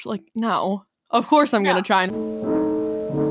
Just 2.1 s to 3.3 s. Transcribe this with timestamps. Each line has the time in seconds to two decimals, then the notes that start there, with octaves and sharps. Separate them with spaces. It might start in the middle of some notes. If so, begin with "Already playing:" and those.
Already playing: A2 A3 D#4
2.42 A2 A3 D#4
3.09 D3 A3 D#4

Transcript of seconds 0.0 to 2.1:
Like, no. Of course I'm No. gonna try and